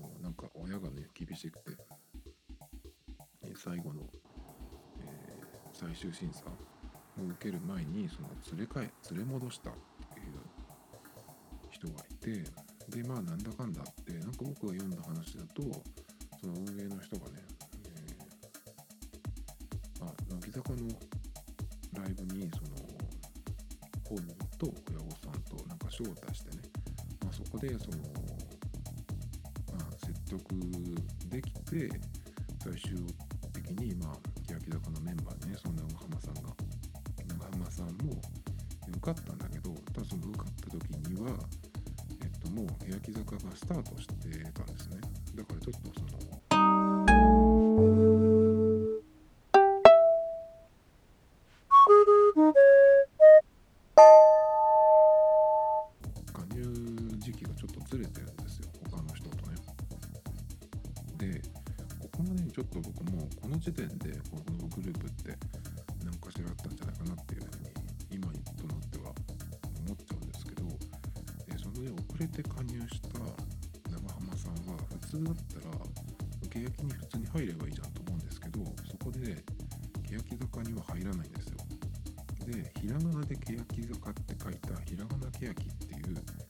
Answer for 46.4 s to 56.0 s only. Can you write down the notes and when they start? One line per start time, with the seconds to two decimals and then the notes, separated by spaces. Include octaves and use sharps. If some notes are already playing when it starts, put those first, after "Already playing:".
46.51 G3 D#4
47.08 A#1 A3 G#5
47.78 G2 A4
49.54 G4
49.85 E5
51.72 C#6
51.88 G#4
52.07 G#4
52.36 D#4
52.55 C#5
53.20 D#5
53.98 D#5 A5